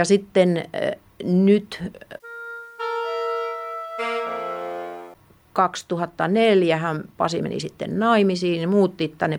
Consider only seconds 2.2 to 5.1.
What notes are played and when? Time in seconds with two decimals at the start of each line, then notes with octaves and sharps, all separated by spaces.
2.23 A#4
2.79 A4 A#4
3.05 E5
3.98 A#3
4.25 F2 F3